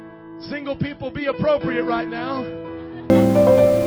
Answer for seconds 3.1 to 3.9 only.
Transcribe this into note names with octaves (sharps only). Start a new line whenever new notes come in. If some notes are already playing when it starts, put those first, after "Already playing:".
Already playing: A2 G3 C4 C5
D5
C5
D5